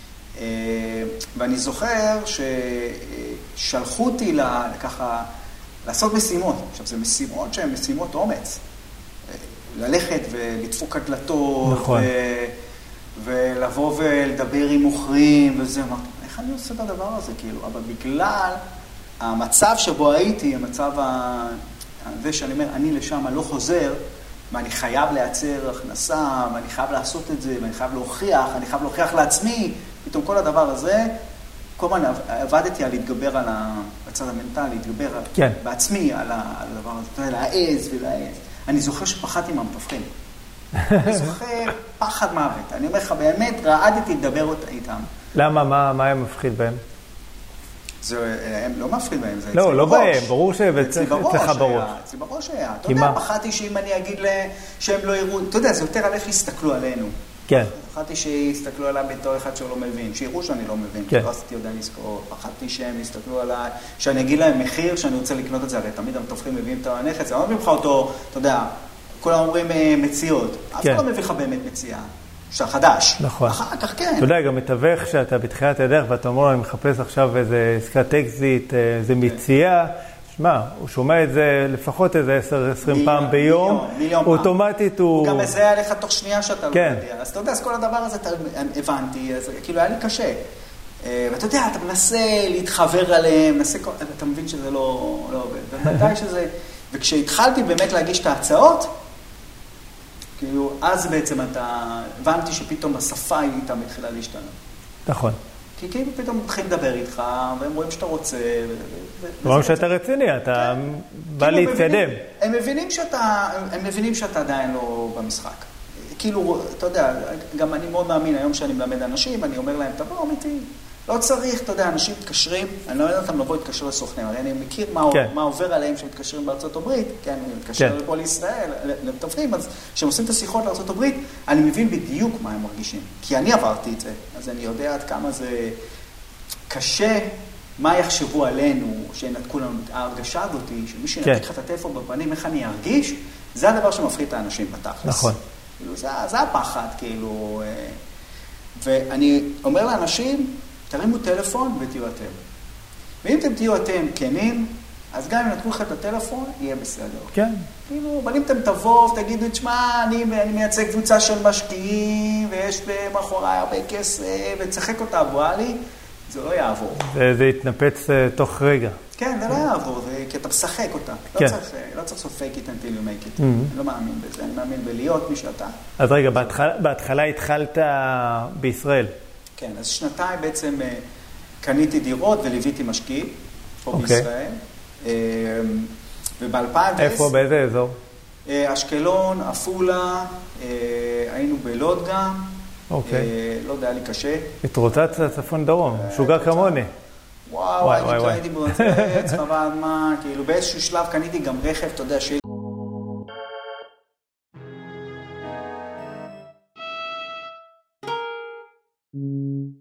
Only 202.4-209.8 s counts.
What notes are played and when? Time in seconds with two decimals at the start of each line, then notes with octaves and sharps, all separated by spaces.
202.44 G#2 G#3 B3
203.28 A4 C#5 F5 G6
204.54 F2 C3 D#3 E3 G#4
205.42 A3 B3 D#4 G#5
205.97 D3 G3 E5 E7
206.78 E5
208.03 G#4 A#4
209.14 C#3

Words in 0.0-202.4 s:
אמ, ואני זוכר ששלחו אותי ככה לעשות משימות. עכשיו, זה משימות שהן משימות אומץ. ללכת ולדפוק הדלתות, נכון. ו... ולבוא ולדבר עם מוכרים וזה, אמרתי, איך אני עושה את הדבר הזה, כאילו? אבל בגלל המצב שבו הייתי, המצב ה... זה שאני אומר, אני לשם לא חוזר, ואני חייב לייצר הכנסה, ואני חייב לעשות את זה, ואני חייב להוכיח, אני חייב להוכיח לעצמי, פתאום כל הדבר הזה, כל הזמן עבדתי על להתגבר על הצד המנטלי, להתגבר כן. בעצמי על הדבר הזה, להעז ולהעז. אני זוכר שפחדתי מהמתווכים. אני זוכר פחד מוות. אני אומר לך, באמת רעדתי לדבר איתם. למה? מה, מה היה מפחיד בהם? זה, הם לא מפחיד בהם, זה לא, אצלי לא בראש. לא, לא בהם, ברור שאצלך בראש. אצלי בראש היה. אתה יודע, פחדתי שאם אני אגיד להם שהם לא יראו, אתה יודע, זה יותר על איך יסתכלו עלינו. כן. פחדתי שיסתכלו עליי בתור אחד שהוא לא מבין, שיראו שאני לא מבין, כן. לא עשיתי עדיין עסקאות. פחדתי שהם יסתכלו עליי, שאני אגיד להם מחיר שאני רוצה לקנות את זה, הרי תמיד המתווכים מביאים את הנכס, אני לא מביא לך אותו, אתה יודע, כולם אומרים אה, מציאות. אף אחד כן. לא מביא לך באמת מציאה. שאתה חדש. נכון. אחר כך כן. אתה יודע, גם מתווך שאתה בתחילת הדרך ואתה אומר אני מחפש עכשיו איזה עסקת אקזיט, אה, איזה כן. מציאה. שמע, הוא שומע את זה לפחות איזה 10-20 פעם ביום, מיליון, מיליון. אוטומטית הוא... הוא גם מזהה עליך תוך שנייה שאתה לא כן. לא יודע. אז אתה יודע, אז כל הדבר הזה, הבנתי, אז כאילו היה לי קשה. אה, ואתה יודע, אתה מנסה להתחבר עליהם, מנסה, אתה מבין שזה לא, לא עובד. ומתי שזה... וכשהתחלתי באמת להגיש את ההצעות, כאילו, אז בעצם אתה, הבנתי שפתאום השפה איתם התחילה להשתנות. נכון. כי כאילו פתאום מתחילים לדבר איתך, והם רואים שאתה רוצה. רואים שאתה רציני, אתה כן. בא כאילו, להתקדם. הם מבינים שאתה, הם מבינים שאתה עדיין לא במשחק. כאילו, אתה יודע, גם אני מאוד מאמין, היום שאני מלמד אנשים, אני אומר להם, תבואו אמיתי. לא צריך, אתה יודע, אנשים מתקשרים, אני לא יודע אותם לבוא להתקשר לסוכנים, הרי אני מכיר מה, כן. מה עובר עליהם כשהם מתקשרים בארצות הברית, כן, אני מתקשר כן. לפה לישראל, למתווכים, אז כשהם עושים את השיחות לארצות הברית, אני מבין בדיוק מה הם מרגישים, כי אני עברתי את זה, אז אני יודע עד כמה זה קשה, מה יחשבו עלינו, שינתקו לנו, ההרגשה הזאת, שמי שינתק כן. לך את הטלפון בפנים, איך אני ארגיש, זה הדבר שמפחיד את האנשים בתכלס. נכון. כאילו, זה, זה הפחד, כאילו, אה, ואני אומר לאנשים, תרימו טלפון ותהיו אתם. ואם אתם תהיו אתם כנים, אז גם אם נתנו לכם את הטלפון, יהיה בסדר. כן. כאילו, אבל אם אתם תבואו ותגידו, תשמע, אני, אני מייצג קבוצה של משקיעים, ויש מאחוריי הרבה כסף, ותשחק אותה אבואלי, זה לא יעבור. זה, זה יתנפץ uh, תוך רגע. כן, זה לא יעבור, זה, כי אתה משחק אותה. לא כן. לא צריך, לא צריך לעשות fake it until you make it. Mm-hmm. אני לא מאמין בזה, אני מאמין בלהיות מי שאתה. אז רגע, בהתחלה, בהתחלה התחלת בישראל. כן, אז שנתיים בעצם אה, קניתי דירות וליוויתי משקיעים פה okay. אוקיי. בישראל. אה, וב-2010... איפה, באיזה אזור? אה, אשקלון, עפולה, היינו בלוד גם. אוקיי. לא יודע, היה לי קשה. התרוצצת צפון-דרום, משוגע כמוני. וואו, הייתי קניתי ברצץ, חבל מה, כאילו באיזשהו שלב קניתי גם רכב, אתה יודע, שיהיה